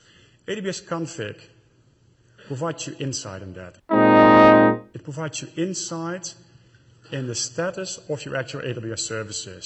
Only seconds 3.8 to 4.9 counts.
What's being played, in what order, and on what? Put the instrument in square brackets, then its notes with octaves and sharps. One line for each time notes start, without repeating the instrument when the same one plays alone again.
[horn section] A#2 G#3 C4 D#4